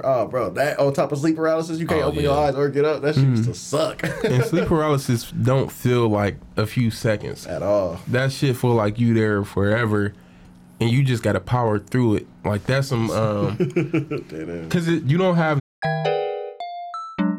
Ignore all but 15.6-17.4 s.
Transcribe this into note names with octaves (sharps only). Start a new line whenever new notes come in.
D#3 E5 G5 G#6
G#4 A#4 B4 D5 F#5 G5
F5
E6
F#3 G#3 D4